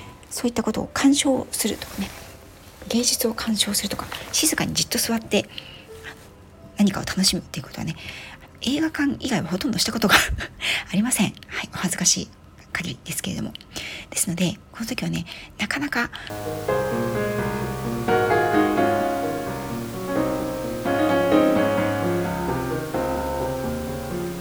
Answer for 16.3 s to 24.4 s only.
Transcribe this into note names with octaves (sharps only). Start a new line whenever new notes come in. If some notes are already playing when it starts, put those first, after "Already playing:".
Already playing: G#2
D#3
C2 G#4 C5
A#2
G#3
C2
C2
A#2
G#2 F#4 A#4
D#3 F4 G#4
G#3 D#4 F#4
G#2 C#4 F4
G#2
D#3
C2
A#2
F#3
C#4
C2 C4 D#4
C2
A#2
G#2 C#4 F4
D#4
F3 C#4
G#3 C4 D#4
G#2 C#4
G#2
F3
C#2
C3
D#3
C#2 C4
C#2
C3
D#2
C#3
F3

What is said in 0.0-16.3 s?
そういったことを鑑賞するとかね芸術を鑑賞するとか静かにじっと座って何かを楽しむっていうことはね映画館以外はほとんどしたことがありませんはいお恥ずかしい限りですけれどもですのでこの時はねなかなか